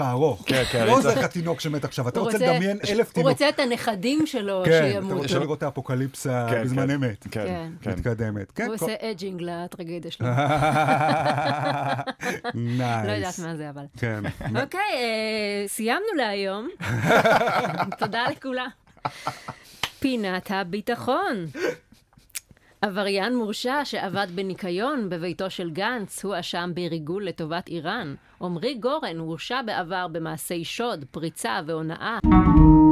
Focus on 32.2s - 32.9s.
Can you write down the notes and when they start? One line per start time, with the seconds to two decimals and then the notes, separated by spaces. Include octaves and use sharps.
32.24 A#3 D#4
32.31 F#3
32.34 F3
32.45 E3 D4
32.53 D#3 D#4